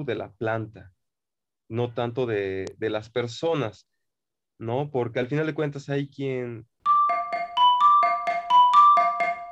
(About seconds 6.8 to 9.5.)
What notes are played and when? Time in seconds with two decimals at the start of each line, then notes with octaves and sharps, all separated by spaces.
6.86 D6
7.09 F5
7.33 F5
7.57 B5
7.81 D6
8.03 F5
8.27 F5
8.50 B5
8.74 D6
8.97 F5
9.20 F5